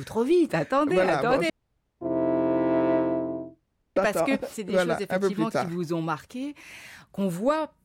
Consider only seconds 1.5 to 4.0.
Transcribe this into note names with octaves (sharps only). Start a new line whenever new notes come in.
F2 C3 D#4 E4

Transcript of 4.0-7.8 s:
parce que c'est des choses effectivement qui vous ont marqué, qu'on voit